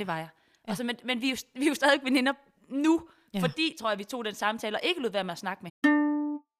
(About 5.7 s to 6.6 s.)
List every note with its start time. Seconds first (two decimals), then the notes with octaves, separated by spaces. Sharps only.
5.84 D4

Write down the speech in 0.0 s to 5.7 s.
det var jeg. Ja. Og så, men, men vi, er jo, vi er jo stadig veninder nu, Ja. ja. fordi, tror jeg, vi tog den samtale, og ikke lød være med at snakke med